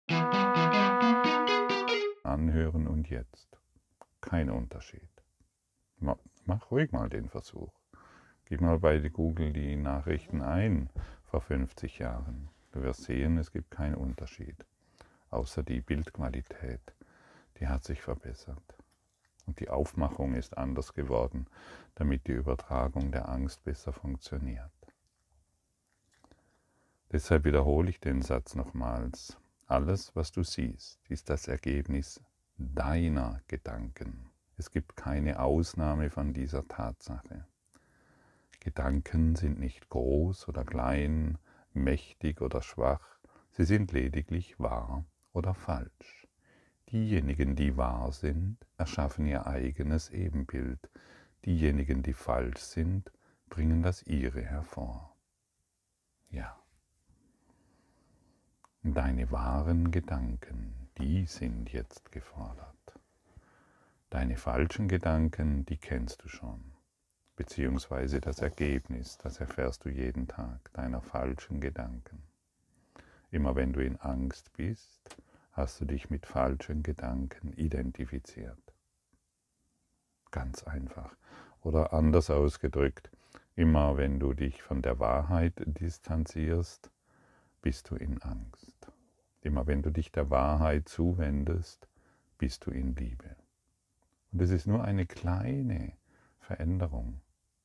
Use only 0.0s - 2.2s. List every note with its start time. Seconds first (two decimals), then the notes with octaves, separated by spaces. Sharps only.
0.10 E3 B3
0.34 G3
0.56 E3
0.73 G#3
0.80 G3
1.02 A#3
1.26 D#4
1.49 G#4
1.70 G4
1.89 A#4
1.94 G#4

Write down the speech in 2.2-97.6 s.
anhören und jetzt. Kein Unterschied. Mach ruhig mal den Versuch. Gib mal bei Google die Nachrichten ein vor 50 Jahren. Du wirst sehen, es gibt keinen Unterschied. Außer die Bildqualität, die hat sich verbessert. Und die Aufmachung ist anders geworden, damit die Übertragung der Angst besser funktioniert. Deshalb wiederhole ich den Satz nochmals. Alles, was du siehst, ist das Ergebnis deiner Gedanken. Es gibt keine Ausnahme von dieser Tatsache. Gedanken sind nicht groß oder klein, mächtig oder schwach, sie sind lediglich wahr oder falsch. Diejenigen, die wahr sind, erschaffen ihr eigenes Ebenbild, diejenigen, die falsch sind, bringen das ihre hervor. Ja. Deine wahren Gedanken, die sind jetzt gefordert. Deine falschen Gedanken, die kennst du schon, beziehungsweise das Ergebnis, das erfährst du jeden Tag deiner falschen Gedanken. Immer wenn du in Angst bist, hast du dich mit falschen Gedanken identifiziert. Ganz einfach. Oder anders ausgedrückt, immer wenn du dich von der Wahrheit distanzierst, bist du in Angst. Immer wenn du dich der Wahrheit zuwendest, bist du in Liebe. Und es ist nur eine kleine Veränderung.